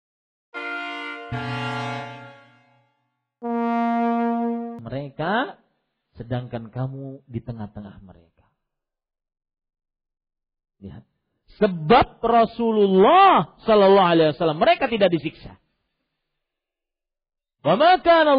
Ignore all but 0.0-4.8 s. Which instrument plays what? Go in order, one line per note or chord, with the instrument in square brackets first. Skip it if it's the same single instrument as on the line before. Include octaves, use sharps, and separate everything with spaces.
[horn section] D4 F4 A#4
[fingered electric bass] B2 [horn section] D3 A#3 C#4
[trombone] A#3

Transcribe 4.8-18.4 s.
mereka sedangkan kamu di tengah-tengah mereka. Lihat. Sebab Rasulullah sallallahu alaihi wasallam mereka tidak disiksa. Wa ma kana